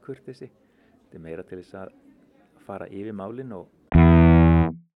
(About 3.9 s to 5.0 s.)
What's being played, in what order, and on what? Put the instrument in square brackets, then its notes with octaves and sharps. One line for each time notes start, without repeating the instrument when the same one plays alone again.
[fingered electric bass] E2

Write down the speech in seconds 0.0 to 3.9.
kurtisi þetta er meira til þess að fara yfir málinn og